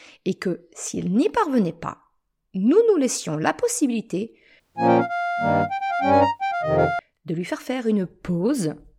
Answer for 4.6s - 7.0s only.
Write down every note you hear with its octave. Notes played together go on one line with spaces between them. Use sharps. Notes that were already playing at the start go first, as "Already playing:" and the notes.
A#2 F3 A#3 C#4 G#5
G5
F5
F5
G2 D#3 G3 A#3
G5
G5
F5
G2 G3 C#4 G5
G#5
A#5
G5
F5
F2 C3 D#3 D#5
F5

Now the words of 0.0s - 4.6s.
Et que s'il n'y parvenait pas, nous nous laissions la possibilité